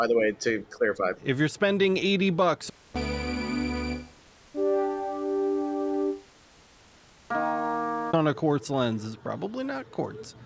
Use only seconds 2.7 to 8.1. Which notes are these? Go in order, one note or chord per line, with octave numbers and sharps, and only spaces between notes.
D2 B3 D7
D4 G4
D#3 A#3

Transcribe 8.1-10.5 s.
on a quartz lens, it's probably not quartz.